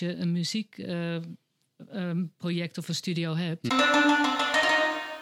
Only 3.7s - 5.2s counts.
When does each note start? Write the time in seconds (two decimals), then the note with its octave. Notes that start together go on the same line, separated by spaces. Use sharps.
3.71 C4
3.79 D4
3.94 D4
4.09 D4
4.24 C4
4.39 D4
4.54 D#4
4.63 F4
4.69 D#4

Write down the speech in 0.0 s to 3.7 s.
je een muziekproject of een studio hebt.